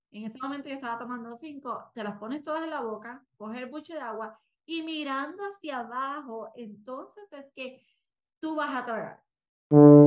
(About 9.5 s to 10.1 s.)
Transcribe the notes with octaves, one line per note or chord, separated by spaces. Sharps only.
D3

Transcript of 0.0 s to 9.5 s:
En ese momento yo estaba tomando cinco, te las pones todas en la boca, coges el buche de agua y mirando hacia abajo, entonces es que tú vas a tragar.